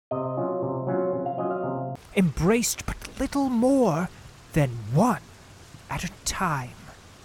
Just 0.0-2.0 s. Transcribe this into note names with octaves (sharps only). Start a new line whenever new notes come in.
C3 D#5
F#3 C#4 F4
C3
F#3 C#4 F4
C3
F5
F#3 C#4 F4 D#5
F5
C3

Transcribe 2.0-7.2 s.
embraced but little more than one at a time.